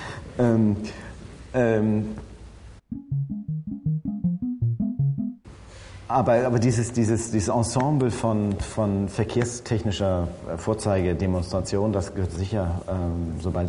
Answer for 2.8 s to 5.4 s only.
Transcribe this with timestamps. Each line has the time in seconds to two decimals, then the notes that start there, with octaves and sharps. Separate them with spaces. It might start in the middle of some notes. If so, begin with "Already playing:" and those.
2.92 A#3
2.95 C#4
3.11 C#3
3.30 G#3 C#4
3.48 D#3
3.67 G#3 C#4
3.86 D#3
4.05 G#3 C#4
4.24 F3
4.42 B3
4.62 A#2
4.80 G#3 B3
4.99 C#3
5.18 G#3 B3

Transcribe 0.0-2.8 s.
Ähm,